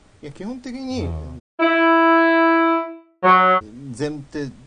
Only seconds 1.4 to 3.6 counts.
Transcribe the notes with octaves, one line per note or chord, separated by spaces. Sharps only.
E4
F#3